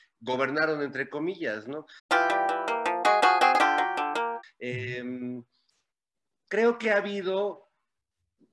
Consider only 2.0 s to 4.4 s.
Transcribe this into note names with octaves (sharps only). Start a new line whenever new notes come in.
E3 F4 G4
G3
E3
A#3
F3
G#3 F#4 G#4
F3 F#4 G#4
C4 F#4 G#4
G#4
D3 F4 G4
F#3
D3
A#3